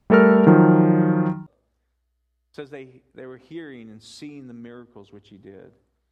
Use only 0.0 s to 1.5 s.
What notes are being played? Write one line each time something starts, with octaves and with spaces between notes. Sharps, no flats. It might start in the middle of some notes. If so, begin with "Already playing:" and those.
G3 A3 A4 A#4 F6
D#3 F3 F#3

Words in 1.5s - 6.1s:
It says they, they were hearing and seeing the miracles which he did.